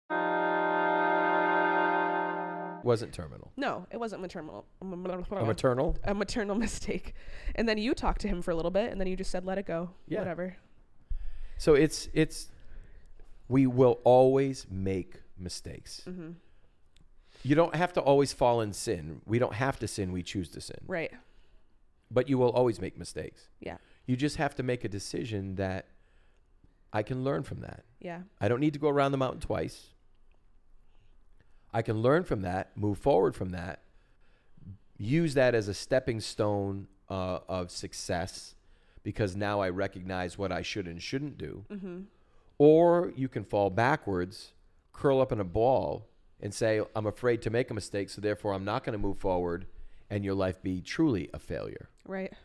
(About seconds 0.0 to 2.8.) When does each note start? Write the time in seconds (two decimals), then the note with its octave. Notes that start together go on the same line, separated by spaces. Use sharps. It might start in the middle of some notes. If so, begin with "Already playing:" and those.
0.10 F3 G3 D#4 F4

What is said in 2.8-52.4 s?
wasn't terminal. No, it wasn't maternal. A maternal? a maternal mistake. And then you talked to him for a little bit, and then you just said, "Let it go." Yeah. Whatever. So it's it's we will always make mistakes. Mm-hmm. You don't have to always fall in sin. We don't have to sin, we choose to sin. Right. But you will always make mistakes. Yeah. You just have to make a decision that I can learn from that. Yeah. I don't need to go around the mountain twice. I can learn from that, move forward from that, use that as a stepping stone uh, of success because now I recognize what I should and shouldn't do. Mm-hmm. Or you can fall backwards, curl up in a ball, and say, I'm afraid to make a mistake, so therefore I'm not going to move forward, and your life be truly a failure. Right.